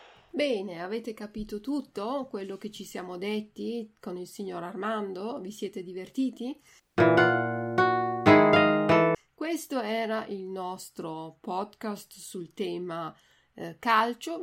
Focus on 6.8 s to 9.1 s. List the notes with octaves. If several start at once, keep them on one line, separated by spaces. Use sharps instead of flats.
A#2 E3
F4 F#5
F#4
D#3 G#3 E4 G#4
D#5 F5
E3 A4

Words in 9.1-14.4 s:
Questo era il nostro podcast sul tema eh, calcio.